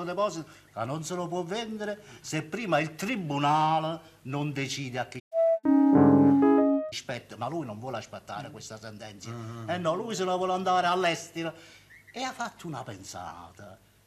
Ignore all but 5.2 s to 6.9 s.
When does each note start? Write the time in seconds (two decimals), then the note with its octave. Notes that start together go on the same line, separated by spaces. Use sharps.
5.34 E5
5.65 C#4 D#4
5.93 G#2 D3 G3
6.42 E4 G#4
6.58 D#5